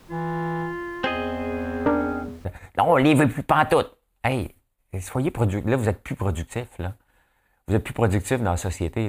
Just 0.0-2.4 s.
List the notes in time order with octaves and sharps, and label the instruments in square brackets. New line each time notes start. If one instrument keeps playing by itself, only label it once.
[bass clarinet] E3 [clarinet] F4
[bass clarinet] E2 [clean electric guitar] C4 G#4 D#5
[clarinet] C#4 [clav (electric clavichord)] D4 A#4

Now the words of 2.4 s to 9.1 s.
Non, on ne les veut plus pantoute. Hey, soyez productifs. Là, vous êtes plus productif. Là. Vous êtes plus productif dans la société.